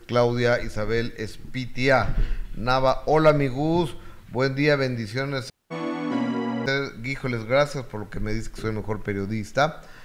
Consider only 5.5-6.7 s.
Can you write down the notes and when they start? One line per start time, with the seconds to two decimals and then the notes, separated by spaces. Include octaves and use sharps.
5.70 E3 B3 D4 C#6
6.10 B2 A#3 C#4 B5